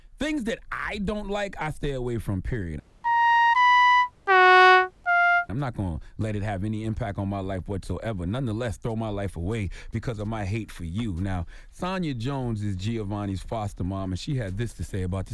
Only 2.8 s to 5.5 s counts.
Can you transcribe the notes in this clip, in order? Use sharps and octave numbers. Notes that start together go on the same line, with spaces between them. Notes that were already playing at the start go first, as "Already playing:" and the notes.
A#5
B5
F#4
F5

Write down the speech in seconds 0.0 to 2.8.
Things that I don't like, I stay away from, period.